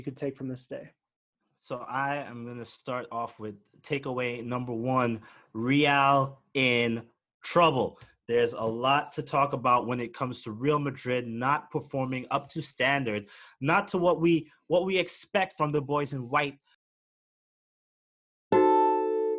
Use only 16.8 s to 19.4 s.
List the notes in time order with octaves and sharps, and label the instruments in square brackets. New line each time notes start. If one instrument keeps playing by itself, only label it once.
[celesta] D#4 F#4 C5 [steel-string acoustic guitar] A4